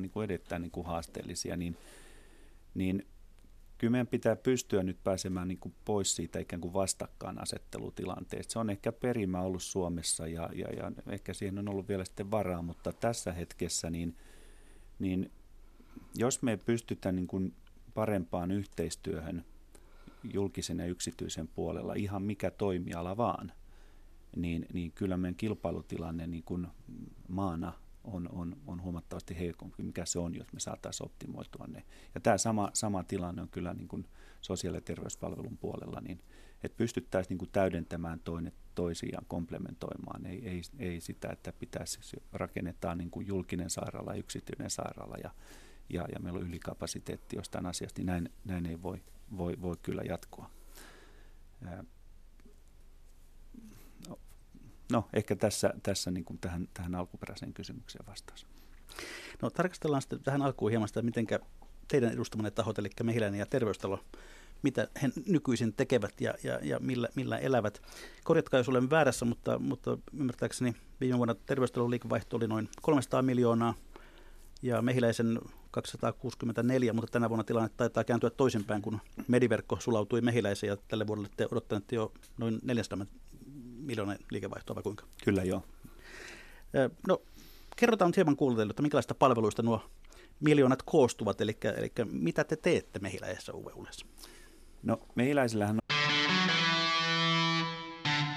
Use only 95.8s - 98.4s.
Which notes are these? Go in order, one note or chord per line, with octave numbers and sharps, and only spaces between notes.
D3
D3
F#3
E3
D3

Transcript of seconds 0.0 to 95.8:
niin kuin niin kuin haasteellisia, niin, niin kyllä meidän pitää pystyä nyt pääsemään niin kuin pois siitä ikään kuin vastakkainasettelutilanteesta. Se on ehkä perimä ollut Suomessa ja, ja, ja ehkä siihen on ollut vielä sitten varaa, mutta tässä hetkessä niin, niin jos me pystytään niin kuin parempaan yhteistyöhön julkisen ja yksityisen puolella, ihan mikä toimiala vaan, niin, niin kyllä meidän kilpailutilanne niin kuin maana on, on, on huomattavasti heikompi, mikä se on, jos me saataisiin optimoitua ne. Ja tämä sama, sama tilanne on kyllä niin kuin sosiaali- ja terveyspalvelun puolella, niin että pystyttäisiin niin kuin täydentämään toinen toisiaan, komplementoimaan. Ei, ei, ei sitä, että pitäisi rakennetaan niin kuin julkinen sairaala, yksityinen sairaala ja, ja, ja meillä on ylikapasiteetti jostain asiasta, niin näin, näin ei voi, voi, voi kyllä jatkua. No ehkä tässä, tässä niin kuin tähän, tähän alkuperäiseen kysymykseen vastaus. No tarkastellaan sitten tähän alkuun hieman sitä, miten teidän edustamanne tahot, eli Mehiläinen ja Terveystalo, mitä he nykyisin tekevät ja, ja, ja millä, millä elävät. Korjatkaa, jos olen väärässä, mutta, mutta ymmärtääkseni viime vuonna terveystalon liikevaihto oli noin 300 miljoonaa ja Mehiläisen 264, mutta tänä vuonna tilanne taitaa kääntyä toisinpäin, kun Mediverkko sulautui Mehiläiseen ja tälle vuodelle te odottanette jo noin 400 miljoonaa liikevaihtoa vai kuinka? Kyllä joo. No, kerrotaan nyt hieman kuulijoille, että minkälaista palveluista nuo miljoonat koostuvat, eli, eli mitä te teette Mehiläisessä UVUlessa? No mehiläisillähän